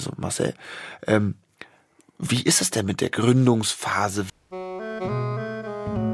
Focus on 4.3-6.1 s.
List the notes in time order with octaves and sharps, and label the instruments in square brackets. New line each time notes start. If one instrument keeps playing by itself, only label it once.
[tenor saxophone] F#3
A3
[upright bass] A2 [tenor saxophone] F#3
[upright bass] B2 [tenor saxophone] G#3
[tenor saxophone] A3
A3
G#3
[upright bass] G#2
[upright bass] A2 [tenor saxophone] F#3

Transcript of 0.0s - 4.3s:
Also Marcel, ähm, wie ist es denn mit der Gründungsphase?